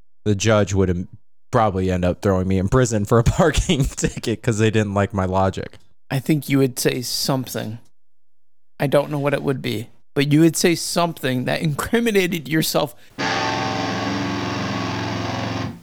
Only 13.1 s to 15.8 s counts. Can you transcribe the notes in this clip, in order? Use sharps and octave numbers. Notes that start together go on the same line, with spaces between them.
F2 A2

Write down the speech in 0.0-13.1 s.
the judge would im- probably end up throwing me in prison for a parking ticket because they didn't like my logic. I think you would say something. I don't know what it would be, but you would say something that incriminated yourself